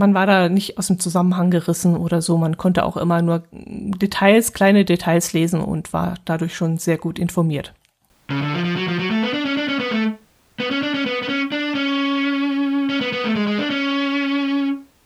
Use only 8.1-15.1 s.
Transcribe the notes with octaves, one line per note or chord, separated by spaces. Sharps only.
C#3
D3
F3
F3
F#3
F3
F#3
A3
B3
D4
C#4
D4
C#4
B3
A3
B3
C#4
D4
C#4
B3
B3
C#4
D4
C#4
C#4
B3
B3
A3
G#3
G#3
D4
C#4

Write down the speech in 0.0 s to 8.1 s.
man war da nicht aus dem Zusammenhang gerissen oder so. Man konnte auch immer nur Details, kleine Details lesen und war dadurch schon sehr gut informiert.